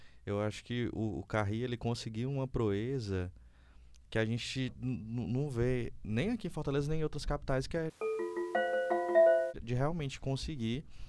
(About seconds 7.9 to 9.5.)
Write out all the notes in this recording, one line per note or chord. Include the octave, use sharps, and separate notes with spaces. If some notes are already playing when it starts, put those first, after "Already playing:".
A4
F4
F4
C5 F5
C5
F4 F5
F4
E5
C5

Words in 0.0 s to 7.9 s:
Eu acho que o, o Carri ele conseguiu uma proeza que a gente não vê nem aqui em Fortaleza nem em outras capitais, que é